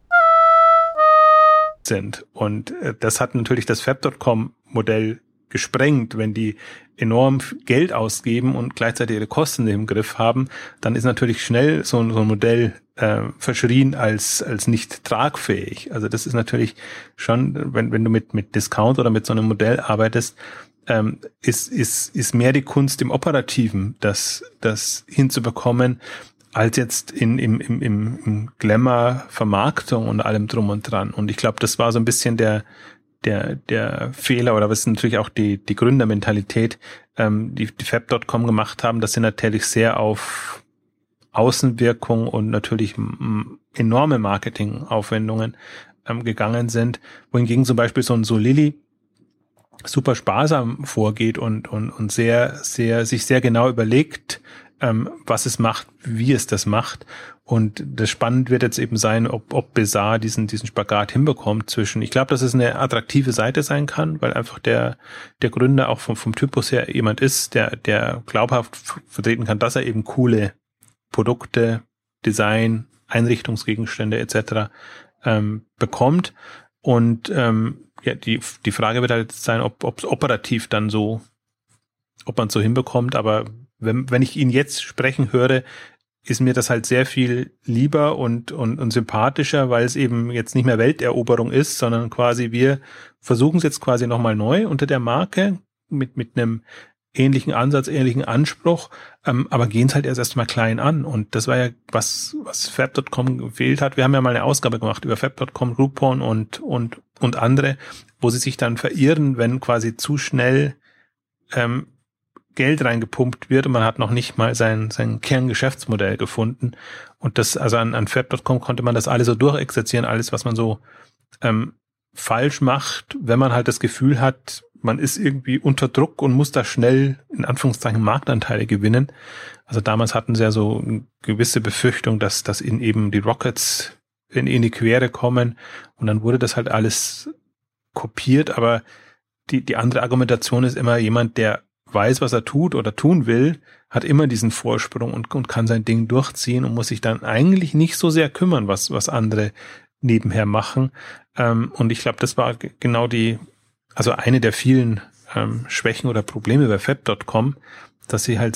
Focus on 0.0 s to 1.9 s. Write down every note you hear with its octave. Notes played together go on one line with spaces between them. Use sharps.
F5
E5
D#5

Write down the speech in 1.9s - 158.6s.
sind. Und äh, das hat natürlich das Fab.com Modell gesprengt. Wenn die enorm Geld ausgeben und gleichzeitig ihre Kosten im Griff haben, dann ist natürlich schnell so, so ein Modell äh, verschrien als, als nicht tragfähig. Also das ist natürlich schon, wenn, wenn du mit, mit Discount oder mit so einem Modell arbeitest, ähm, ist, ist, ist mehr die Kunst im Operativen, das, das hinzubekommen, als jetzt in, im, im, im Glamour Vermarktung und allem drum und dran. Und ich glaube, das war so ein bisschen der, der, der Fehler oder was ist natürlich auch die, die Gründermentalität, ähm, die, die Fab.com gemacht haben, dass sie natürlich sehr auf Außenwirkung und natürlich enorme Marketingaufwendungen ähm, gegangen sind, wohingegen zum Beispiel so ein Solili super sparsam vorgeht und, und, und sehr, sehr, sich sehr genau überlegt, ähm, was es macht, wie es das macht. Und das spannend wird jetzt eben sein, ob, ob Bizarre diesen, diesen Spagat hinbekommt zwischen, ich glaube, dass es eine attraktive Seite sein kann, weil einfach der, der Gründer auch vom, vom Typus her jemand ist, der, der glaubhaft vertreten kann, dass er eben coole Produkte, Design, Einrichtungsgegenstände etc. Ähm, bekommt. Und ähm, ja, die, die Frage wird halt sein, ob es operativ dann so, ob man es so hinbekommt, aber wenn, wenn ich ihn jetzt sprechen höre, ist mir das halt sehr viel lieber und, und, und sympathischer, weil es eben jetzt nicht mehr Welteroberung ist, sondern quasi wir versuchen es jetzt quasi nochmal neu unter der Marke mit, mit einem ähnlichen Ansatz, ähnlichen Anspruch, ähm, aber gehen es halt erst erstmal klein an. Und das war ja was, was Fab.com gefehlt hat. Wir haben ja mal eine Ausgabe gemacht über Fab.com, Groupon und, und, und andere, wo sie sich dann verirren, wenn quasi zu schnell ähm, Geld reingepumpt wird und man hat noch nicht mal sein, sein Kerngeschäftsmodell gefunden. Und das, also an, an Fab.com konnte man das alles so durchexerzieren, alles, was man so ähm, falsch macht, wenn man halt das Gefühl hat, man ist irgendwie unter Druck und muss da schnell in Anführungszeichen Marktanteile gewinnen. Also damals hatten sie ja so eine gewisse Befürchtung, dass, dass ihnen eben die Rockets in, in die Quere kommen und dann wurde das halt alles kopiert, aber die, die andere Argumentation ist immer jemand, der weiß, was er tut oder tun will, hat immer diesen Vorsprung und, und kann sein Ding durchziehen und muss sich dann eigentlich nicht so sehr kümmern, was, was andere nebenher machen. Ähm, und ich glaube, das war genau die, also eine der vielen ähm, Schwächen oder Probleme bei Fab.com, dass sie halt